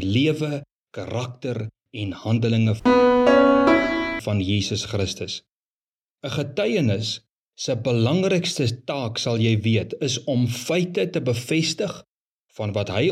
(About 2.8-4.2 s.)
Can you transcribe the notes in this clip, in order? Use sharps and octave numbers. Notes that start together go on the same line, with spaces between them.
B3
C#4
E4